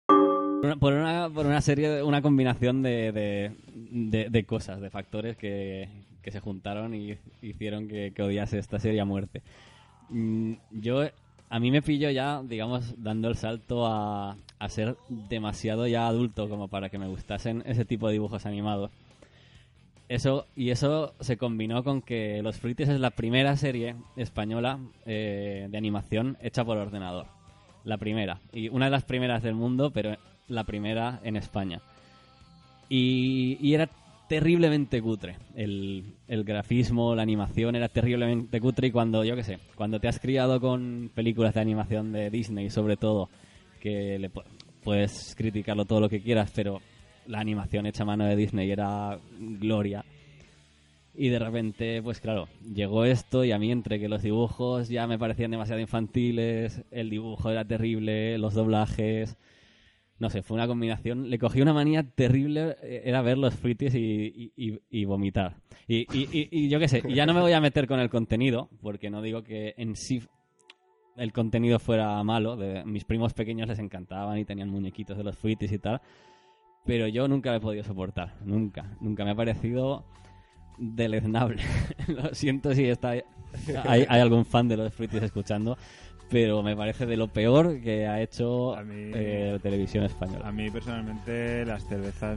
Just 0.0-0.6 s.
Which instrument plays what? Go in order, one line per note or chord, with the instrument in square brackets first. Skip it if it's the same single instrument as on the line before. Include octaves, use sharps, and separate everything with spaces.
[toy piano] D4 G4 C#5 D6